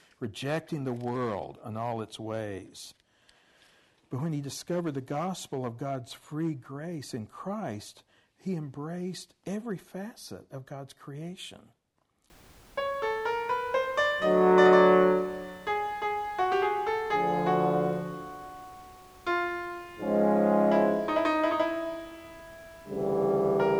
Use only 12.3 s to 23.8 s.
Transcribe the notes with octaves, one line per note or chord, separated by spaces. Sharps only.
C#5
A4
A#4
B4
C5
D5
D2 D3 F#3 D#5
D5
D#5
D5
G#4
G#4
F#4
G4
G#4
A4
D2 D3 F3 G#4
F#4
F4
G#2 F3 G#3 C#4
E4
D#4
E4
D#4
E4
D#4
E4
D2 C#3 E3 G3
A#4